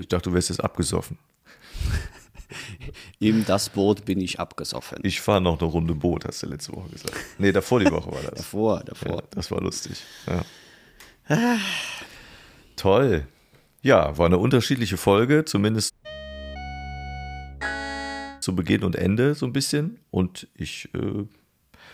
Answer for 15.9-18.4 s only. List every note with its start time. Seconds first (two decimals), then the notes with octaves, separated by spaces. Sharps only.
16.05 C#2 D#5
16.55 F#5
17.61 A3 C#4 F#6 G#6 A#6